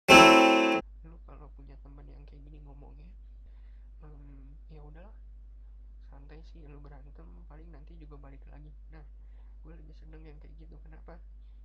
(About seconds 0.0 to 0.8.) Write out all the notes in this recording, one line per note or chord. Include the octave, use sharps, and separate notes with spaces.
F#3 A3 C4 E4